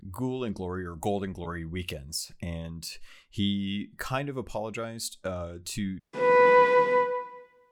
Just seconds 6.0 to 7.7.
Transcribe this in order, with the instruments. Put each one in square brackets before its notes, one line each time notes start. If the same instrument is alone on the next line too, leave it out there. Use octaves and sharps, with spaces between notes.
[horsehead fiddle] B4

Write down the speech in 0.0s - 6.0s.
Gold and Glory or Golden Glory weekends, and he kind of apologized uh, to